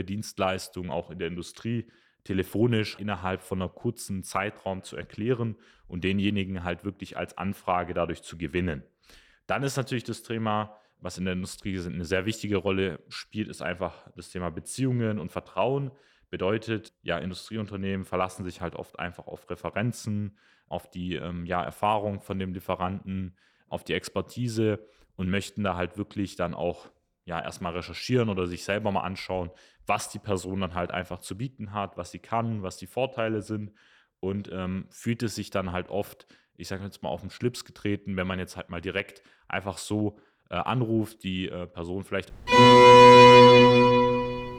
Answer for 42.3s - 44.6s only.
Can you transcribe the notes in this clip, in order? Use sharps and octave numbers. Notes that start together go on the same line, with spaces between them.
B2 B4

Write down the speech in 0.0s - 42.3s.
Dienstleistungen auch in der Industrie telefonisch innerhalb von einer kurzen Zeitraum zu erklären und denjenigen halt wirklich als Anfrage dadurch zu gewinnen. Dann ist natürlich das Thema, was in der Industrie eine sehr wichtige Rolle spielt, ist einfach das Thema Beziehungen und Vertrauen. Bedeutet, ja, Industrieunternehmen verlassen sich halt oft einfach auf Referenzen, auf die ähm, ja, Erfahrung von dem Lieferanten, auf die Expertise und möchten da halt wirklich dann auch ja erstmal recherchieren oder sich selber mal anschauen, was die Person dann halt einfach zu bieten hat, was sie kann, was die Vorteile sind. Und ähm, fühlt es sich dann halt oft, ich sage jetzt mal, auf den Schlips getreten, wenn man jetzt halt mal direkt einfach so äh, anruft, die äh, Person vielleicht